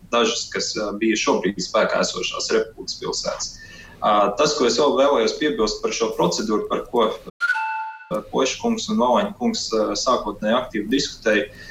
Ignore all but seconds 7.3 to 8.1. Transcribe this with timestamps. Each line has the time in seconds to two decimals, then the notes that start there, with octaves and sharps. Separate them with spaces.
7.41 F6
7.48 F#6
7.54 A5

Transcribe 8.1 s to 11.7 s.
Poša kungs un Valaņa kungs sākotnēji aktīvi diskutēja,